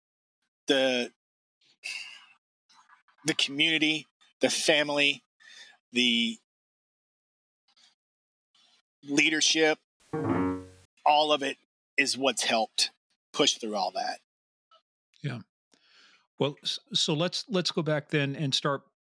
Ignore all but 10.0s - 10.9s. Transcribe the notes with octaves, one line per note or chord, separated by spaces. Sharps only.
D#3
C#3
A2
F2
F#2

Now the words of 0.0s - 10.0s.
the the community, the family, the leadership,